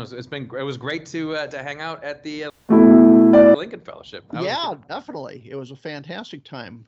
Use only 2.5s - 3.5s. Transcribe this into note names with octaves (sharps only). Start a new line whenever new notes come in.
B2 A3 E4
D5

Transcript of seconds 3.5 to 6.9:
Lincoln Fellowship. That yeah, definitely. It was a fantastic time.